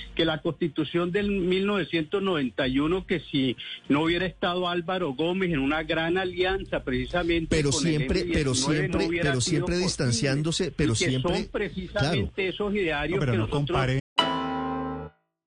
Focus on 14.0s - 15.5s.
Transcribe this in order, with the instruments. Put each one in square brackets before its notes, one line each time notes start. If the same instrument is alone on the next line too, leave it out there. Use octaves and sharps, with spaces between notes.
[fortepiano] A1 E3 E5 [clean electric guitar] D#2 A4 B5 [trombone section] C4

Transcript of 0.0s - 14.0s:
Que la Constitución del 1991 que si no hubiera estado Álvaro Gómez en una gran alianza precisamente pero siempre pero siempre pero siempre distanciándose pero siempre son precisamente esos idearios que nosotros